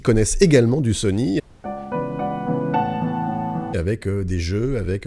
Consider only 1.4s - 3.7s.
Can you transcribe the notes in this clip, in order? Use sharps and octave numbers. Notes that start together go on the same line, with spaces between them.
C#2 D5 F#5
C#3 E3 B3 B4 D5
C#2 D5 F#5
C#3 E3 B3
A2 F#5 A5
E3 B3
A2
E3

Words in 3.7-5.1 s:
avec euh, des jeux, avec